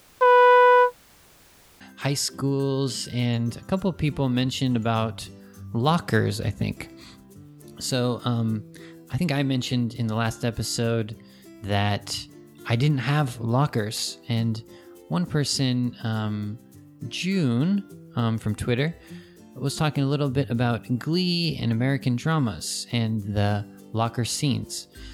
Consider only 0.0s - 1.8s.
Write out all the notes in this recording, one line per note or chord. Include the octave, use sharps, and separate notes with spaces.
B4